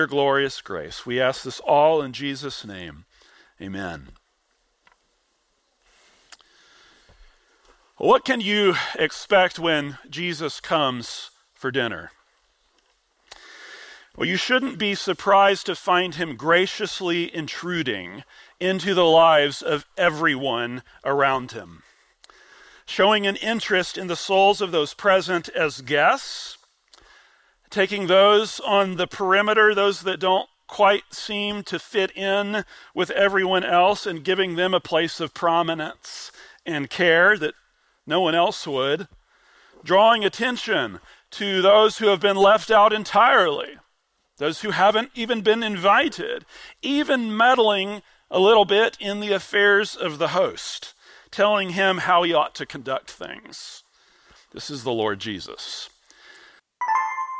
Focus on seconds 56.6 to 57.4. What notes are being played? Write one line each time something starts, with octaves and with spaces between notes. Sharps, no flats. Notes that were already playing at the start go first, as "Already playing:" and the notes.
B5
A5
C6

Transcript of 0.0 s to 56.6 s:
glorious grace. We ask this all in Jesus' name. Amen. What can you expect when Jesus comes for dinner? Well, you shouldn't be surprised to find him graciously intruding into the lives of everyone around him, showing an interest in the souls of those present as guests, taking those on the perimeter, those that don't quite seem to fit in with everyone else, and giving them a place of prominence and care that no one else would, drawing attention to those who have been left out entirely, those who haven't even been invited, even meddling a little bit in the affairs of the host, telling him how he ought to conduct things. This is the Lord Jesus.